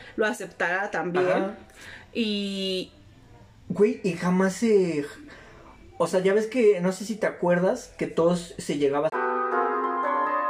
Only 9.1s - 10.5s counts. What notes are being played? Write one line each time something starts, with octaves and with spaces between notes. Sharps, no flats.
A3 B3 F#4 G4
C4 F4 G#4 A#4
C6
D4 C#5 B5 C6
D#5 A5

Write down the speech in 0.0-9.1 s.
lo aceptara también. Ajá. Y Güey, y jamás se... O sea, ya ves que, no sé si te acuerdas, que todos se llegaba a